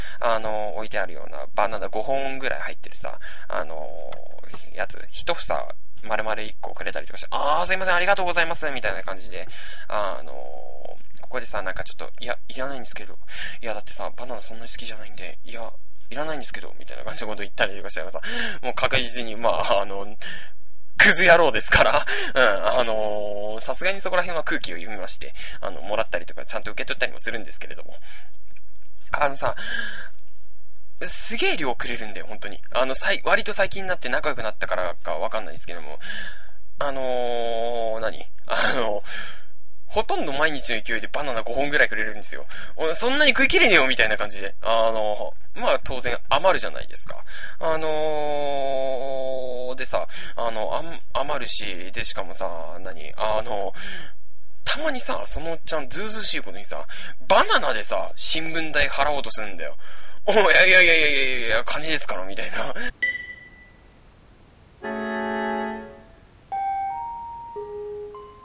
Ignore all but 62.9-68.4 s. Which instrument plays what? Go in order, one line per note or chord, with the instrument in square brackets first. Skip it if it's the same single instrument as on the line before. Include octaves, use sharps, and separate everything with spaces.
[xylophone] B6
[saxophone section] A3 C#4 F#4 G#4
[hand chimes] G5
A#5
G#4
C6